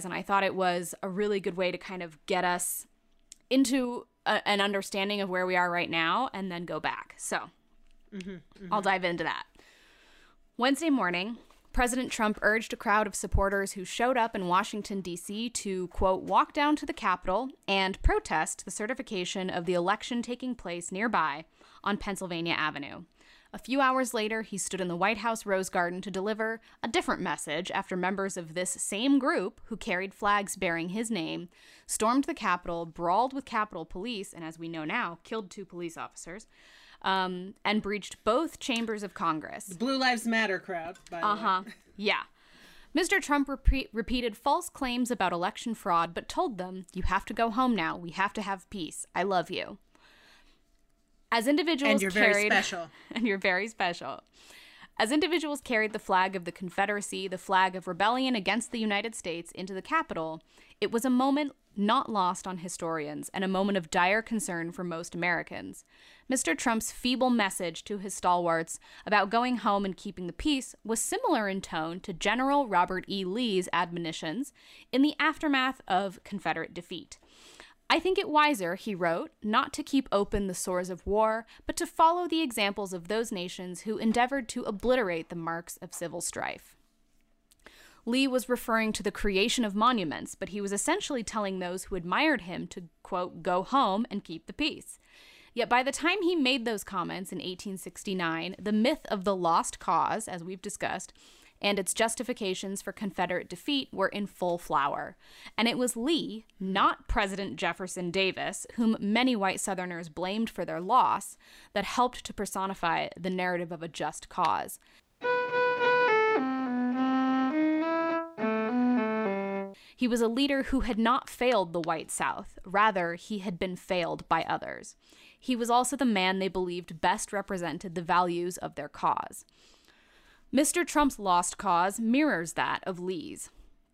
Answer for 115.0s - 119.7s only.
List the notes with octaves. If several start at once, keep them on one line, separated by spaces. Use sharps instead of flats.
B4
B4
B4
A4
C4
B3
C4
D#4
E4
A3
B3
A3
G3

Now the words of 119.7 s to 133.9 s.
He was a leader who had not failed the white South, rather, he had been failed by others. He was also the man they believed best represented the values of their cause. Mr. Trump's lost cause mirrors that of Lee's.